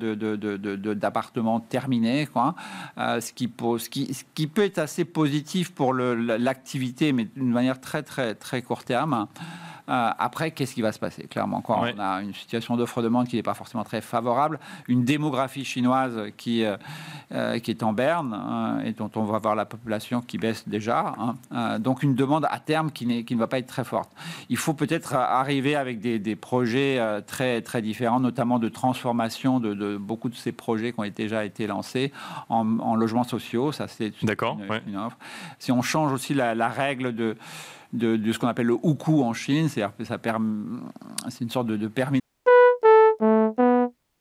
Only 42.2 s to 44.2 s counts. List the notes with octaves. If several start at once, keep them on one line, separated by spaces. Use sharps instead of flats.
B4
A4
A3
B3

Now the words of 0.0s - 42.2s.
d'appartements de, de, terminés, quoi, euh, ce, qui ce, qui, ce qui peut être assez positif pour l'activité, mais d'une manière très très très court terme. Euh, après, qu'est-ce qui va se passer Clairement, quand on a une situation d'offre-demande qui n'est pas forcément très favorable, une démographie chinoise qui, euh, euh, qui est en berne hein, et dont on va voir la population qui baisse déjà, hein, donc une demande à terme qui, qui, ne va pas être très forte. Il faut peut-être arriver avec des, des, projets très, très différents, notamment de transformation de, de, beaucoup de ces projets qui ont déjà été lancés en, en logements sociaux. Ça, c'est une, une, offre. Si on change aussi la, la règle de de, ce qu'on appelle le hukou en Chine, c'est c'est une sorte de, permis